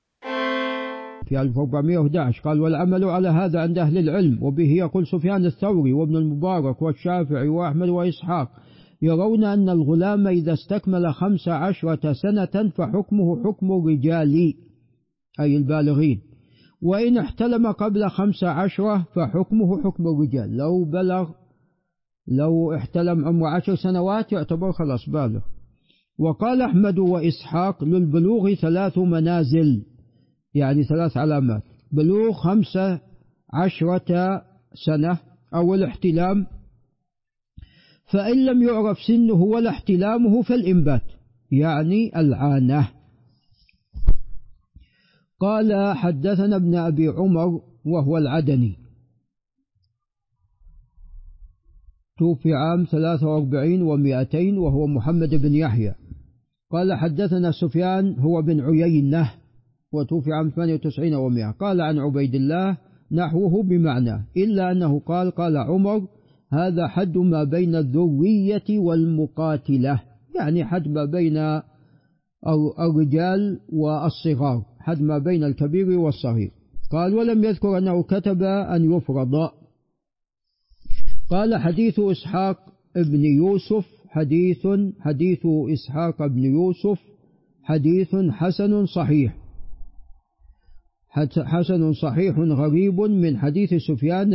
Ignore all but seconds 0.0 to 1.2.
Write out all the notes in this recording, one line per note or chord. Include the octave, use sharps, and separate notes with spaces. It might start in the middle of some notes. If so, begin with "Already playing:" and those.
A3 C4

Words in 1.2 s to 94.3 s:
في 1411 قال والعمل على هذا عند أهل العلم وبه يقول سفيان الثوري وابن المبارك والشافعي وأحمد وإسحاق يرون أن الغلام إذا استكمل خمس عشرة سنة فحكمه حكم الرجال أي البالغين وإن احتلم قبل خمس عشرة فحكمه حكم الرجال. لو بلغ لو احتلم عمر عشر سنوات يعتبر خلاص بالغ وقال أحمد وإسحاق للبلوغ ثلاث منازل يعني ثلاث علامات. بلوغ خمسة عشرة سنة أو الاحتلام فإن لم يعرف سنه ولا احتلامه فالإنبات يعني العانة. قال حدثنا ابن أبي عمر وهو العدني. توفي عام 43 و200 وهو محمد بن يحيى. قال حدثنا سفيان هو بن عيينة وتوفي عام 98 و100 قال عن عبيد الله نحوه بمعنى إلا أنه قال قال عمر هذا حد ما بين الذرية والمقاتلة يعني حد ما بين الرجال والصغار حد ما بين الكبير والصغير. قال ولم يذكر أنه كتب أن يفرض قال حديث إسحاق ابن يوسف حديث حديث إسحاق بن يوسف حديث حسن صحيح. حسن صحيح غريب من حديث سفيان